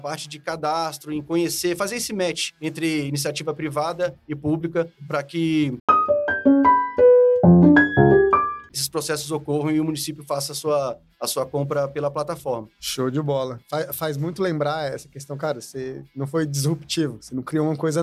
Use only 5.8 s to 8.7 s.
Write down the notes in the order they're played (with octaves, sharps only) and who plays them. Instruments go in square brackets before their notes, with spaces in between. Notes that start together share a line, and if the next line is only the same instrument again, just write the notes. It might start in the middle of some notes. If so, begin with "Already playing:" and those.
[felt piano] D#6
D5
G6
C#4
B5
B4
F2
D4
G#6
C#2
G4
D6